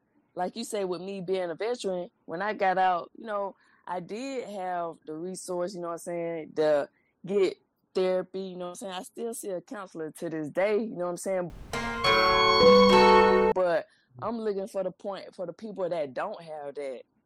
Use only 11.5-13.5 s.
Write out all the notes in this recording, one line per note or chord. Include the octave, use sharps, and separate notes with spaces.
A#3 C6
A2 F#3 C#6
G3 B4
D#4 F#4 A4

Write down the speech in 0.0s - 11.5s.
like you say with me being a veteran, when I got out, you know, I did have the resource, you know what I'm saying, to get therapy, you know what I'm saying? I still see a counselor to this day, you know what I'm saying?